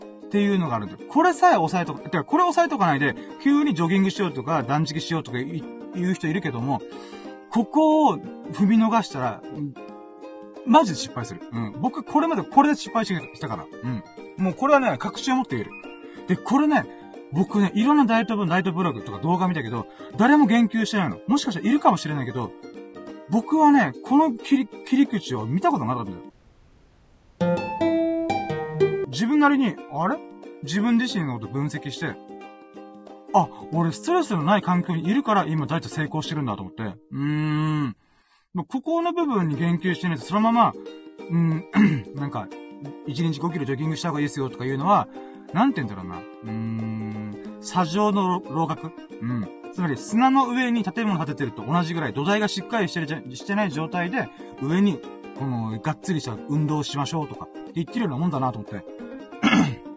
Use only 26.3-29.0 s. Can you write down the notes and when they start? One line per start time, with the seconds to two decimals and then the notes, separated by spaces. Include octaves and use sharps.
27.41 F3
27.57 A5
27.81 E4
28.30 G5
28.49 D#3
28.80 G4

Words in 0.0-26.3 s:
っていうのがあるんで。これさえ押さえとか、てかこれ押さえとかないで、急にジョギングしようとか、断食しようとか言う人いるけども、ここを踏み逃したら、マジで失敗する。うん。僕、これまでこれで失敗してきたから。うん。もうこれはね、確信を持っている。で、これね、僕ね、いろんなダイエット分、ダイエットブログとか動画見たけど、誰も言及してないの。もしかしたらいるかもしれないけど、僕はね、この切り、切り口を見たことなかったんだよ。